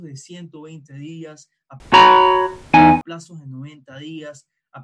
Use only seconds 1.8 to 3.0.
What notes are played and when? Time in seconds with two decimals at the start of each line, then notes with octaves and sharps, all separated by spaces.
1.93 F#4 C#5 A#5 B5
2.74 E2 D#4 G#5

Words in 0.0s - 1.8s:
de 120 días, a